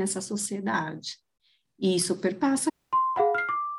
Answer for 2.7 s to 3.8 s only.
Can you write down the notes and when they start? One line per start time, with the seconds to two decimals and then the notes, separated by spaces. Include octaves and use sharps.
2.93 C6
3.16 G#4 F5 F#5 B5
3.35 F6 C7
3.49 D6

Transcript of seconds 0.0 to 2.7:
nessa sociedade. E isso perpassa